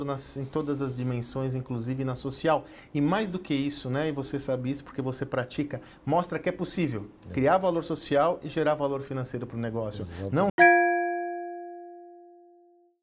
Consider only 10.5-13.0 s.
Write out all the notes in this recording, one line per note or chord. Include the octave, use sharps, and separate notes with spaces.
F4 F5 G#6 D7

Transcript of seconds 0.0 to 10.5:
nas, em todas as dimensões, inclusive na social. E mais do que isso, né, e você sabe isso porque você pratica, mostra que é possível é. criar valor social e gerar valor financeiro para o negócio. Exatamente. Não